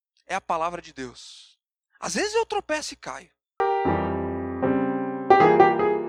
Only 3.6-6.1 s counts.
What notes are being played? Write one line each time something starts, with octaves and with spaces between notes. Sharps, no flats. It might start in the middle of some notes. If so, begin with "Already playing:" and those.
Already playing: G4 A#4
F2 E3 G3
C#3 G3 C4
G4
E3 G3 A#3 F4 G#4
G4
G#4